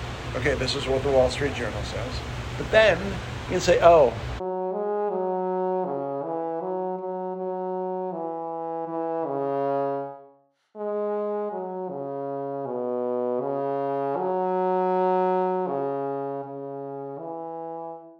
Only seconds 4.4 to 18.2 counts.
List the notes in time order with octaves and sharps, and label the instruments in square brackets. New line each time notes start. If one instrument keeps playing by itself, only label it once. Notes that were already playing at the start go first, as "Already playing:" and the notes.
Already playing: [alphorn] F#3
G#3
F#3
C#3
E3
F#3
F#3
F#3
E3
E3
C#3
G#3
F#3
C#3
B2
C#3
F#3
C#3
C#3
E3